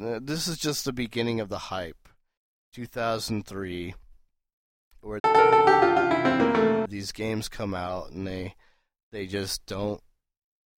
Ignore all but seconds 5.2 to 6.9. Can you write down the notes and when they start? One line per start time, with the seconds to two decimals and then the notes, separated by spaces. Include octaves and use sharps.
5.24 A4
5.35 A4
5.38 A#4
5.52 A4
5.67 G4
5.82 F4
5.96 F4
6.11 E4
6.25 C4
6.40 A#3
6.55 A3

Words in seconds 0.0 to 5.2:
this is just the beginning of the hype. 2003, where